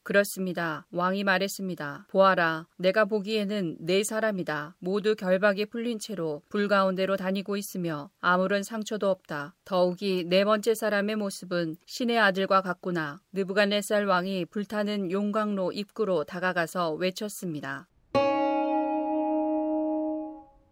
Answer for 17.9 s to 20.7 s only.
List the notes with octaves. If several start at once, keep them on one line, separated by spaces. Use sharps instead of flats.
C#4 D#4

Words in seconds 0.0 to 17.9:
그렇습니다. 왕이 말했습니다. 보아라, 내가 보기에는 네 사람이다. 모두 결박에 풀린 채로 불 가운데로 다니고 있으며 아무런 상처도 없다. 더욱이 네 번째 사람의 모습은 신의 아들과 같구나. 느부갓네살 왕이 불타는 용광로 입구로 다가가서 외쳤습니다.